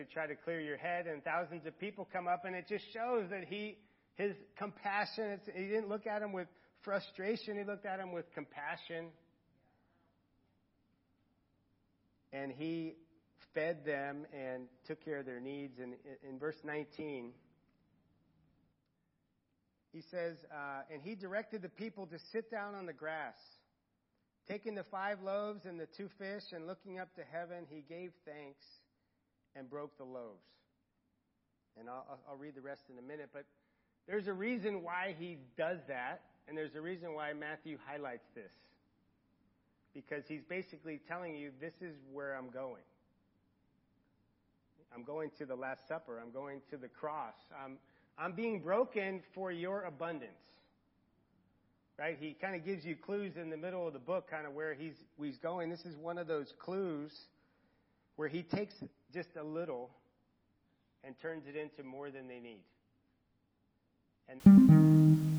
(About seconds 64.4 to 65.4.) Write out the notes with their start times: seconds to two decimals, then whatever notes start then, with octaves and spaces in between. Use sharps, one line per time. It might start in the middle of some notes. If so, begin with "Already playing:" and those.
64.46 G3
64.57 C4
64.69 D#3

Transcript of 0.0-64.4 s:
try to clear your head, and thousands of people come up, and it just shows that he, his compassion, he didn't look at him with frustration, he looked at him with compassion. And he fed them and took care of their needs. And in verse 19, he says, uh, And he directed the people to sit down on the grass. Taking the five loaves and the two fish and looking up to heaven, he gave thanks and broke the loaves. And I'll, I'll read the rest in a minute, but there's a reason why he does that. And there's a reason why Matthew highlights this. Because he's basically telling you, this is where I'm going. I'm going to the Last Supper. I'm going to the cross. I'm, I'm being broken for your abundance. Right? He kind of gives you clues in the middle of the book, kind of where he's, he's going. This is one of those clues where he takes just a little and turns it into more than they need. And